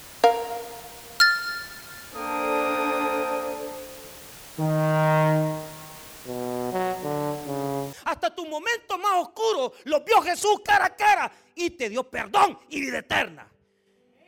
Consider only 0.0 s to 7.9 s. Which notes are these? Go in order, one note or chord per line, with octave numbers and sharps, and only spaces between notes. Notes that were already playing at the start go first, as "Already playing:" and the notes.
A#4 F5
F6 A6
A#3 D4 A4 C5 G5 D#6
D#3
B2
F#3
D3
C#3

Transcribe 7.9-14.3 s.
Hasta tu momento más oscuro lo vio Jesús cara a cara y te dio perdón y vida eterna.